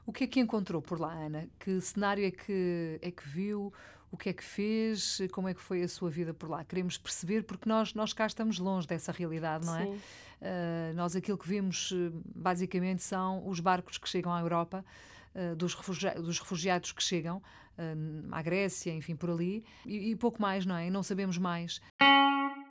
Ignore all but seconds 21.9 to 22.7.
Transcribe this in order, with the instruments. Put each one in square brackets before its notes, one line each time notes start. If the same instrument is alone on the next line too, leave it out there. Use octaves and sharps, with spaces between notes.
[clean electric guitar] C#4